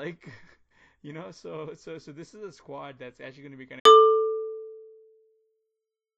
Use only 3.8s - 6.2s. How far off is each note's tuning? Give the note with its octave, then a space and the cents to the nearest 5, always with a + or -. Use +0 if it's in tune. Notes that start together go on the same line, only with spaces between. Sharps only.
A4 +0 D6 +25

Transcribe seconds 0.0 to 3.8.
Like. you know so so so this is a squad that's actually going to be kind